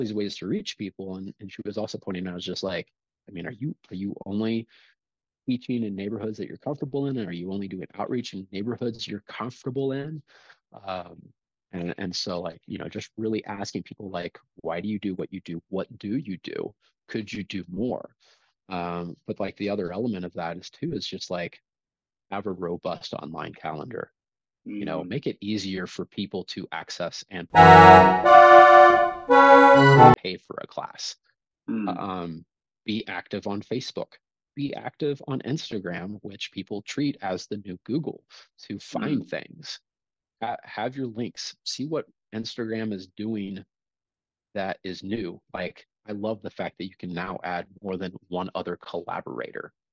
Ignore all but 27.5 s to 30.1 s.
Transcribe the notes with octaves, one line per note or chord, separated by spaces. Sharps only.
F#2 E3 E5 F#5 G#5 A#5
F4 D5 F#5
C#4 B4
C#3 B5 F#6
B2 D#3 A4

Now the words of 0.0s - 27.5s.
these ways to reach people. And, and she was also pointing out, just like, I mean, are you are you only teaching in neighborhoods that you're comfortable in, and are you only doing outreach in neighborhoods you're comfortable in? Um, and and so like you know, just really asking people like, why do you do what you do? What do you do? Could you do more? Um, but like the other element of that is too is just like have a robust online calendar mm. you know mm. make it easier for people to access and